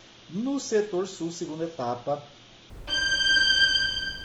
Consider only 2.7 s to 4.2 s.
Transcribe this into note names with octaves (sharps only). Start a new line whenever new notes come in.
G6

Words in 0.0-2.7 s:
no setor sul, segunda etapa.